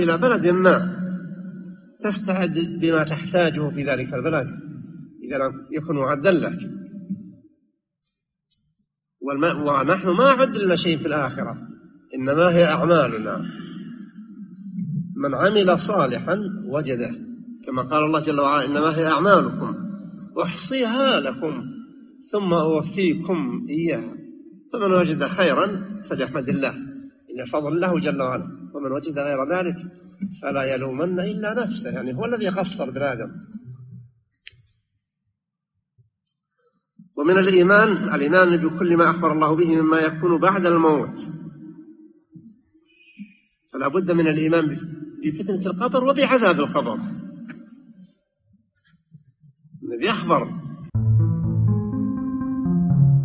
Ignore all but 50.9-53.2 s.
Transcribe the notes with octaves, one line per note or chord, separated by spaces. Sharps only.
A2
E3
A2
G#3
C4
C4
C4
F3
C#3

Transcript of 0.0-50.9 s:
إلى بلد ما تستعد بما تحتاجه في ذلك البلد إذا لم يكن معدا لك. ونحن ما عدلنا شيء في الآخرة إنما هي أعمالنا. من عمل صالحا وجده. كما قال الله جل وعلا إنما هي أعمالكم. أحصيها لكم ثم أوفيكم إياها. فمن وجد خيرا فليحمد الله. إن الفضل له جل وعلا. ومن وجد غير ذلك فلا يلومن إلا نفسه. يعني هو الذي قصر بن آدم. ومن الإيمان الإيمان بكل ما أخبر الله به مما يكون بعد الموت. فلا بد من الإيمان بفتنة القبر وبعذاب القبر. الذي يخبر